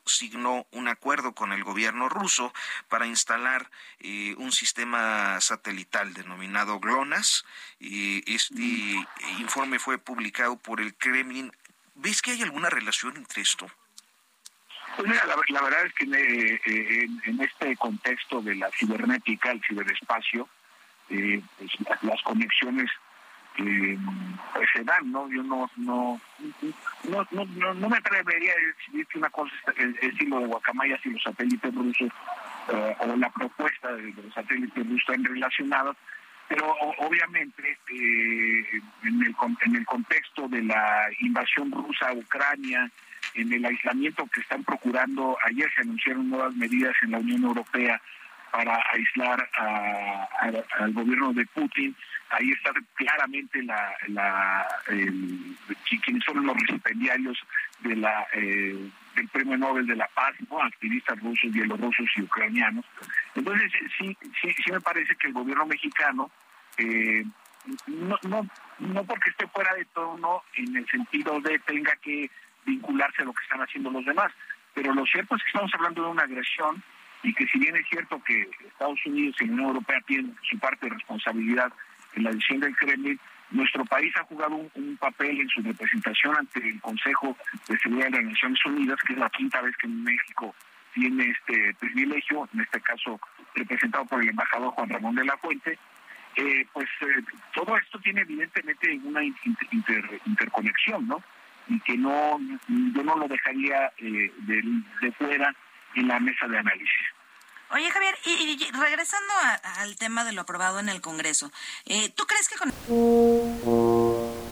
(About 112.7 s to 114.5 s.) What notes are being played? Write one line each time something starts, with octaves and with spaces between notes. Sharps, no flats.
A#3
A#2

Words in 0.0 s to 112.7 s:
signó un acuerdo con el gobierno ruso para instalar eh, un sistema satelital denominado GLONASS. este informe fue publicado por el Kremlin. ¿Ves que hay alguna relación entre esto? Pues mira, la, verdad es que en, en, este contexto de la cibernética, el ciberespacio, pues, las conexiones pues se dan, ¿no? Yo no no no, no, no, me atrevería a decir que una cosa es el estilo de guacamayas y los satélites rusos eh, o la propuesta de, los satélites rusos están relacionados, pero obviamente eh, en, el, en el contexto de la invasión rusa a Ucrania, en el aislamiento que están procurando, ayer se anunciaron nuevas medidas en la Unión Europea para aislar al gobierno de Putin, ahí está claramente la, la quienes son los recipiendarios de la eh, del premio Nobel de la Paz, ¿no? activistas rusos, bielorrusos y ucranianos. Entonces sí, sí, sí me parece que el gobierno mexicano eh, no, no, no porque esté fuera de tono en el sentido de tenga que vincularse a lo que están haciendo los demás, pero lo cierto es que estamos hablando de una agresión y que si bien es cierto que Estados Unidos y la Unión Europea tienen su parte de responsabilidad en la decisión del Kremlin, nuestro país ha jugado un, papel en su representación ante el Consejo de Seguridad de las Naciones Unidas, que es la quinta vez que México tiene este privilegio, en este caso representado por el embajador Juan Ramón de la Fuente. Eh, pues eh, todo esto tiene evidentemente una interconexión, ¿no? Y que no, yo no lo dejaría eh, de fuera en la mesa de análisis. Oye, Javier, y, regresando al tema de lo aprobado en el Congreso, eh, ¿tú crees que con